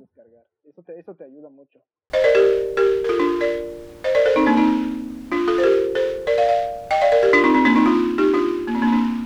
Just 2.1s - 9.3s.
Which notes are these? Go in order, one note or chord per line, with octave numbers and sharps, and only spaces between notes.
C5 D#5
A#4 D5
G4 A#4
G4 A#4
A#4
F4 A4
D4 F4
A#4 D5
C5 D#5
A#4 D5
A4 C5
C4 D#4
A#3 D4
C4 D#4
D4 F4
F4 A4
C5
G4 A#4
A4 C5
A#4 D5
D5 F5
D5 F5
D#5 G5
D5 F5
A#4 D5
G4 A#4
D4 F4
C4 D#4
C4
A#3 D4
C4 D#4
D4 F4
D#4 G4
D4 F4
A#3
C4
A#3 D4
C4
A#3 D4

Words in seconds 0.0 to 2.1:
Descargar. Eso te, eso te ayuda mucho.